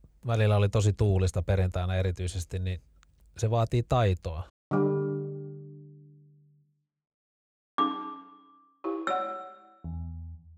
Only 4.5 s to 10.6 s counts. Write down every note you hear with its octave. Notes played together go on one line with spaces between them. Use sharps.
D3 G3
C#4 D#4 G#4 D6
E4 G4
C#5 D5 F#5 E6
E2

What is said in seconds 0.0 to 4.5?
välillä oli tosi tuulista perjantaina erityisesti, niin se vaatii taitoa.